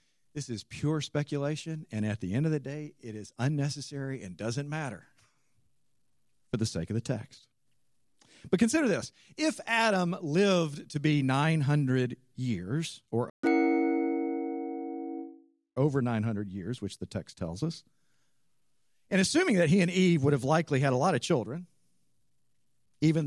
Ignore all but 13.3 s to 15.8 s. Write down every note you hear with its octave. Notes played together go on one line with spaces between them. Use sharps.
C#4 E4 A#4 F#5 C#7